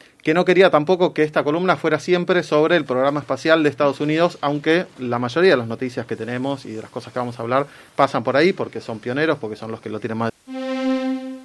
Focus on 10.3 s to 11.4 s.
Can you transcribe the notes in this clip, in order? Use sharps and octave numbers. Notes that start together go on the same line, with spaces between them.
C4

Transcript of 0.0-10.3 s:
que no quería tampoco que esta columna fuera siempre sobre el programa espacial de Estados Unidos, aunque la mayoría de las noticias que tenemos y de las cosas que vamos a hablar pasan por ahí porque son pioneros, porque son los que lo tienen más